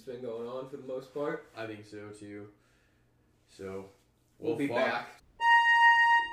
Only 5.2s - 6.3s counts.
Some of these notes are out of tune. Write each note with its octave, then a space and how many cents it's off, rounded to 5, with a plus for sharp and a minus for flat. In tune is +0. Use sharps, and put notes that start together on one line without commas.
A#5 +5